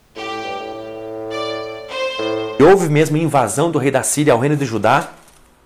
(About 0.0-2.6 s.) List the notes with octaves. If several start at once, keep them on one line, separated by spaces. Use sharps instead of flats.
A2 G4
A2
G2
A2
A2
D5
C5
A2